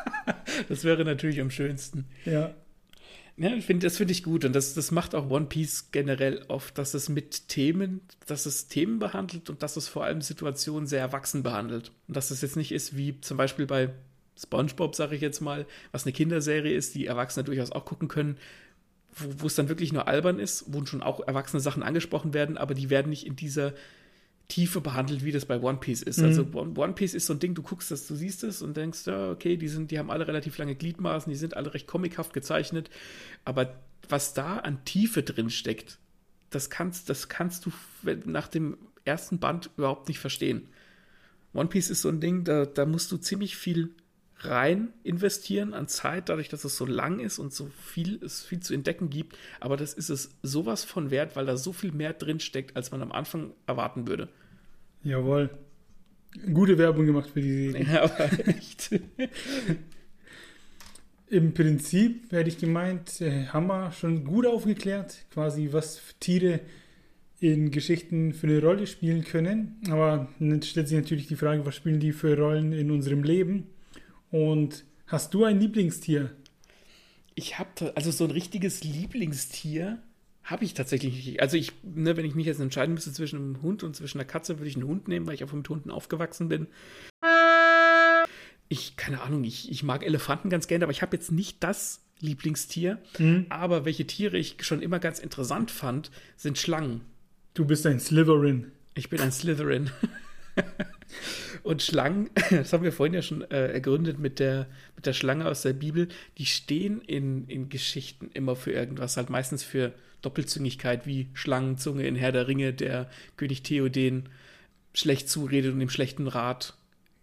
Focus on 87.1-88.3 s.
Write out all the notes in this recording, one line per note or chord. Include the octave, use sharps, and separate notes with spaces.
E4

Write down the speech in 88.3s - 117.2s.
Ich, keine Ahnung, ich, ich mag Elefanten ganz gerne, aber ich habe jetzt nicht das Lieblingstier. Hm? Aber welche Tiere ich schon immer ganz interessant fand, sind Schlangen. Du bist ein Slytherin. Ich bin ein Slytherin. Und Schlangen, das haben wir vorhin ja schon äh, ergründet mit der, mit der Schlange aus der Bibel, die stehen in, in Geschichten immer für irgendwas, halt meistens für Doppelzüngigkeit, wie Schlangenzunge in Herr der Ringe, der König Theoden schlecht zuredet und ihm schlechten Rat